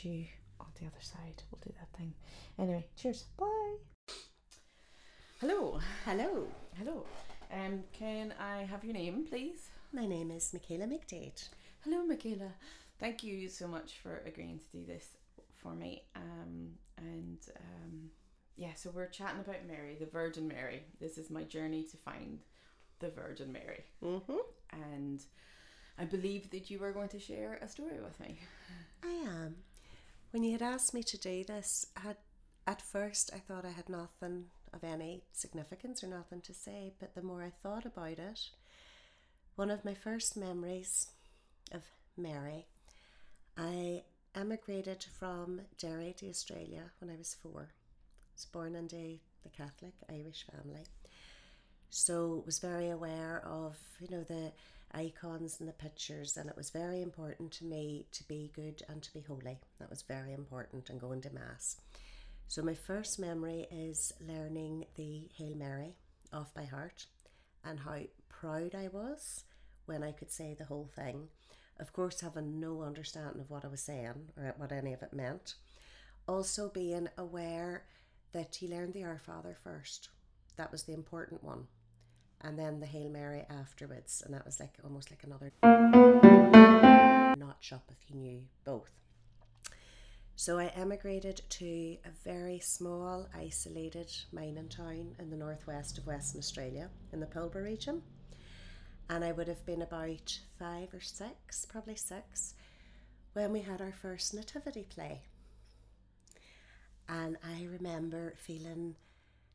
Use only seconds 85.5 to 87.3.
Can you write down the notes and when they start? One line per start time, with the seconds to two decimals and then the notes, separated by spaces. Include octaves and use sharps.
85.63 A#3
85.93 B3
86.23 G3
86.53 A3
86.83 C4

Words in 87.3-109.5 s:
notch up if he knew both. So I emigrated to a very small, isolated mining town in the northwest of Western Australia, in the Pilbara region. And I would have been about five or six, probably six, when we had our first nativity play. And I remember feeling